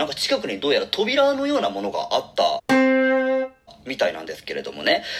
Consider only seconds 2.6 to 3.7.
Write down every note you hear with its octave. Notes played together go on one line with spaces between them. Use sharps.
C4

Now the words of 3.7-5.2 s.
みたいなんですけれどもね。